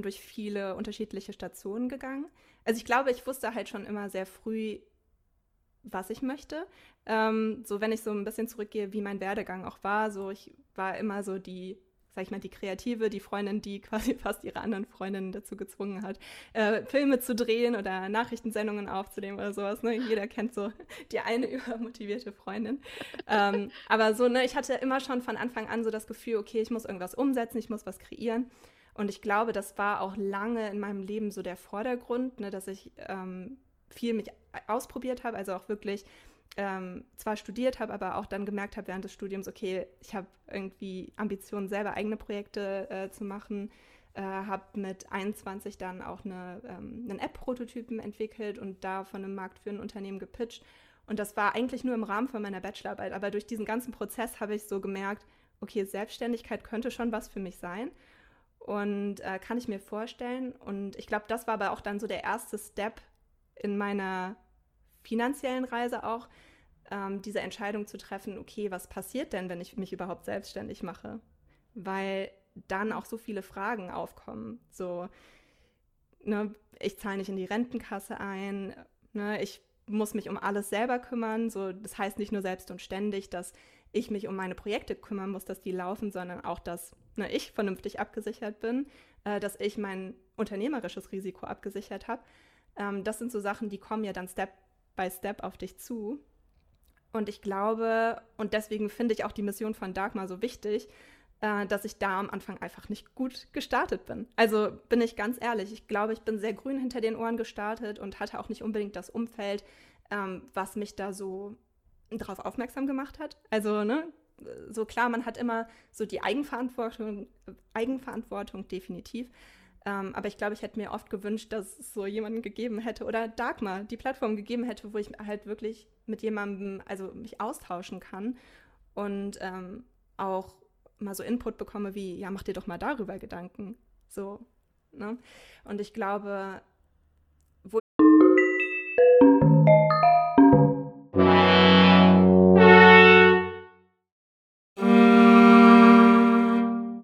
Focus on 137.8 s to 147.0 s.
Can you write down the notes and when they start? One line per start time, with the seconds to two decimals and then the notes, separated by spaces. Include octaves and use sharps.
137.99 D#4
138.21 F#4
138.38 B6
138.60 E7
138.98 B4
139.21 C#4
139.42 D#3
139.67 D#5
139.90 D#6
140.03 F5
140.38 C#4
140.53 D3
141.15 F#2 B2 E3
142.57 F#4 A4
144.82 G3 A#3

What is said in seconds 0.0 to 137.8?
durch viele unterschiedliche Stationen gegangen. Also ich glaube, ich wusste halt schon immer sehr früh, was ich möchte. Ähm, so wenn ich so ein bisschen zurückgehe, wie mein Werdegang auch war, so ich war immer so die sag ich mal, die Kreative, die Freundin, die quasi fast ihre anderen Freundinnen dazu gezwungen hat, äh, Filme zu drehen oder Nachrichtensendungen aufzunehmen oder sowas. Ne? Jeder kennt so die eine übermotivierte Freundin. Ähm, aber so, ne, ich hatte immer schon von Anfang an so das Gefühl, okay, ich muss irgendwas umsetzen, ich muss was kreieren. Und ich glaube, das war auch lange in meinem Leben so der Vordergrund, ne, dass ich ähm, viel mich ausprobiert habe, also auch wirklich ähm, zwar studiert habe, aber auch dann gemerkt habe während des Studiums, okay, ich habe irgendwie Ambitionen, selber eigene Projekte äh, zu machen. Äh, habe mit 21 dann auch eine, ähm, einen App-Prototypen entwickelt und da von einem marktführenden Unternehmen gepitcht. Und das war eigentlich nur im Rahmen von meiner Bachelorarbeit. Aber durch diesen ganzen Prozess habe ich so gemerkt, okay, Selbstständigkeit könnte schon was für mich sein. Und äh, kann ich mir vorstellen. Und ich glaube, das war aber auch dann so der erste Step in meiner finanziellen Reise auch, ähm, diese Entscheidung zu treffen, okay, was passiert denn, wenn ich mich überhaupt selbstständig mache? Weil dann auch so viele Fragen aufkommen. So, ne, ich zahle nicht in die Rentenkasse ein, ne, ich muss mich um alles selber kümmern. So, das heißt nicht nur selbst und ständig, dass ich mich um meine Projekte kümmern muss, dass die laufen, sondern auch, dass ne, ich vernünftig abgesichert bin, äh, dass ich mein unternehmerisches Risiko abgesichert habe. Ähm, das sind so Sachen, die kommen ja dann Step by Step auf dich zu. Und ich glaube, und deswegen finde ich auch die Mission von Dagmar so wichtig, äh, dass ich da am Anfang einfach nicht gut gestartet bin. Also bin ich ganz ehrlich, ich glaube, ich bin sehr grün hinter den Ohren gestartet und hatte auch nicht unbedingt das Umfeld, ähm, was mich da so darauf aufmerksam gemacht hat. Also, ne, so klar, man hat immer so die Eigenverantwortung, Eigenverantwortung definitiv. Ähm, aber ich glaube, ich hätte mir oft gewünscht, dass es so jemanden gegeben hätte oder Dagmar die Plattform gegeben hätte, wo ich halt wirklich mit jemandem, also mich austauschen kann und ähm, auch mal so Input bekomme wie, ja, mach dir doch mal darüber Gedanken. So, ne? Und ich glaube, wo